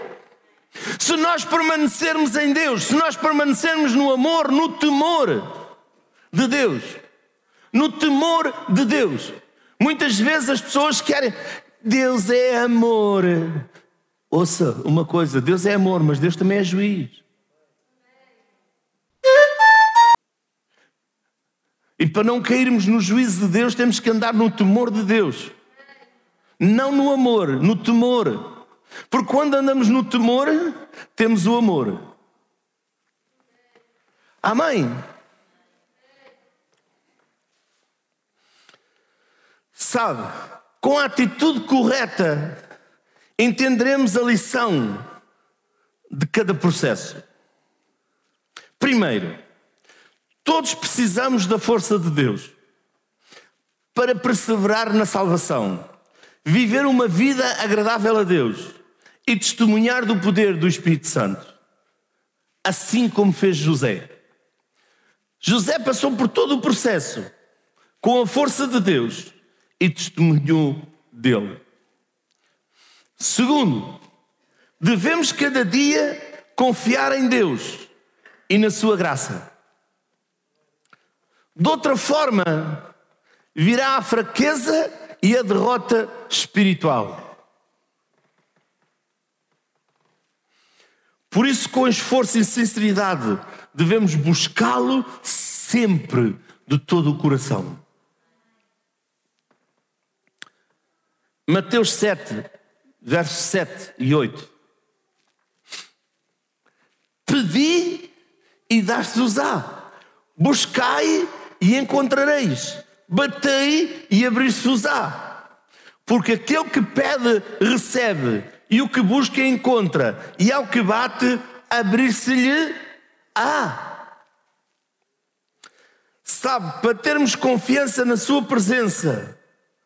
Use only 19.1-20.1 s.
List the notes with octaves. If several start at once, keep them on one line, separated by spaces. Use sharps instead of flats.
C5
D5
A5
A#5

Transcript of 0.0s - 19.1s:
Se nós permanecermos em Deus, se nós permanecermos no amor, no temor de Deus, no temor de Deus. Muitas vezes as pessoas querem, Deus é amor. Ouça uma coisa: Deus é amor, mas Deus também é juiz.